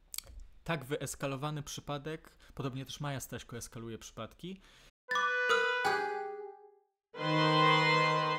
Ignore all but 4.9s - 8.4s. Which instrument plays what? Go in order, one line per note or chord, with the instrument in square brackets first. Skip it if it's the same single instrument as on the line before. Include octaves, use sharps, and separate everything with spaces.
[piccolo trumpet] B4 [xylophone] D6 A6
[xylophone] A#4 D#6 F6
[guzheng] G4 G#4 [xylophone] G5 F#6
[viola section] D#3 B4 C5 C6